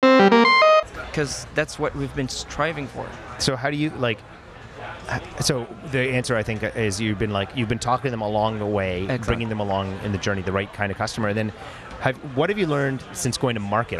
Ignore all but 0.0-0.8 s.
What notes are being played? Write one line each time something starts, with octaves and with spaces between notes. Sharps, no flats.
C4
G3
A#3
C6
D#5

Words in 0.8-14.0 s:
because that's what we've been striving for. So how do you like? So the answer I think is you've been like you've been talking to them along the way, Exactly. bringing them along in the journey, the right kind of customer. And then, have what have you learned since going to market?